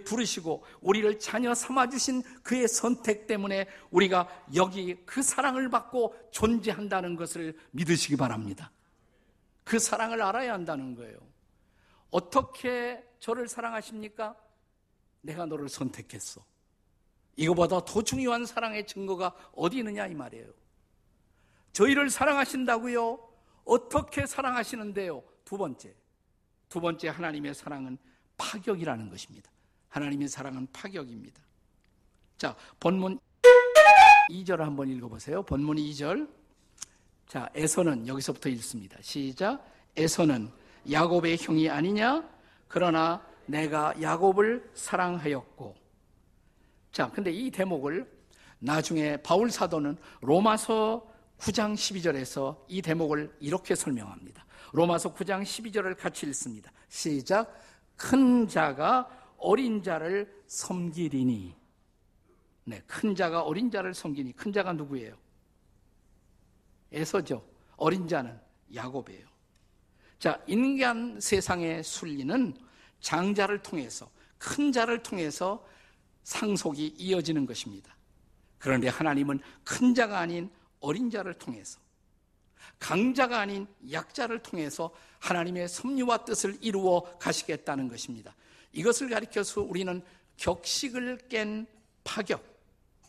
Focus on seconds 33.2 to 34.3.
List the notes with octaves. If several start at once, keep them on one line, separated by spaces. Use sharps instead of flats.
B4
D#5
G#5
G5
A5
G#5